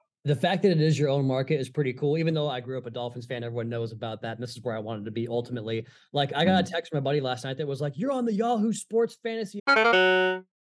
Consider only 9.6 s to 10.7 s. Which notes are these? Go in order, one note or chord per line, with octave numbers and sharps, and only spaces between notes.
C#4
A3
A#3
F#3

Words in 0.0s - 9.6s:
the fact that it is your own market is pretty cool. Even though I grew up a Dolphins fan, everyone knows about that. And this is where I wanted to be ultimately. Like, I got a mm-hmm. text from my buddy last night that was like, You're on the Yahoo Sports Fantasy